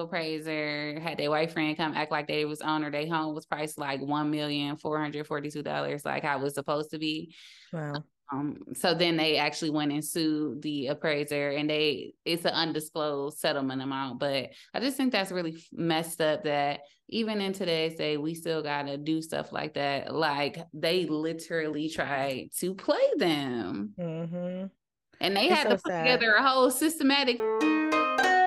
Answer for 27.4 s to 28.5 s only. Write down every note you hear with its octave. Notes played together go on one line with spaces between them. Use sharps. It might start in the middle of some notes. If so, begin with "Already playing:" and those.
Already playing: A3
D#4 D#5
C4 D#5
G5
F#4 F#5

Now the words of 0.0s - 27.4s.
appraiser, had their white friend come act like they was owner. Their home was priced like one million four hundred forty two dollars, like how it was supposed to be. Wow. Um, so then they actually went and sued the appraiser, and they it's an undisclosed settlement amount. But I just think that's really messed up that even in today's day, we still gotta do stuff like that. Like they literally tried to play them. Mm-hmm. And they it's had so to put sad. together a whole systematic